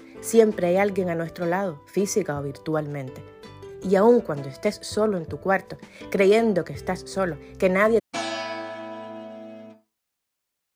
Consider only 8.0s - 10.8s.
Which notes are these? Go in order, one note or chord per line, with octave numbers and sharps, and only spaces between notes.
A2 B3 E4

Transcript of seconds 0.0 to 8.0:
Siempre hay alguien a nuestro lado, física o virtualmente. Y aun cuando estés solo en tu cuarto, creyendo que estás solo, que nadie